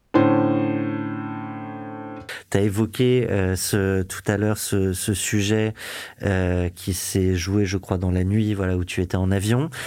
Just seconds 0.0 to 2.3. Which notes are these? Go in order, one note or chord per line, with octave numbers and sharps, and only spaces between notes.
A2 D3 C#4 C5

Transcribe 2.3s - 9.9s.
Tu as évoqué tout à l'heure ce, ce sujet qui s'est joué, je crois, dans la nuit, voilà où tu étais en avion.